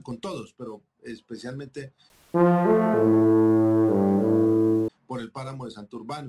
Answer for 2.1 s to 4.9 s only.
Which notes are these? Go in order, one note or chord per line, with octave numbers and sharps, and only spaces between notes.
F3
A3
A2
G2
A2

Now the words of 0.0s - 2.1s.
con todos, pero especialmente